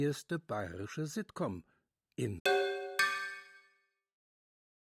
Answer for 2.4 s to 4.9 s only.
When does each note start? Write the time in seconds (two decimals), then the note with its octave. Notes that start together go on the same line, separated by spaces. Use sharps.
2.46 G4 C#5 F#5 F#6 G6
2.99 D6 G6 A6 C#7 D#7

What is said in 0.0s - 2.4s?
erste bayerische Sitcom in